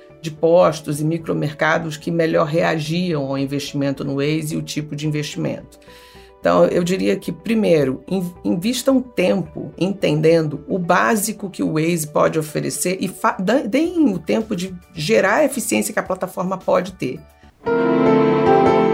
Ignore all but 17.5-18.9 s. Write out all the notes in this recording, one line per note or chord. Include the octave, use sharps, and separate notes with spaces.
D3 F3 A3 C4 E4 A#4
A4
G4
A4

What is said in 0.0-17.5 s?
de postos e micromercados que melhor reagiam ao investimento no Waze e o tipo de investimento. Então, eu diria que, primeiro, invistam tempo entendendo o básico que o Waze pode oferecer e deem o tempo de gerar a eficiência que a plataforma pode ter.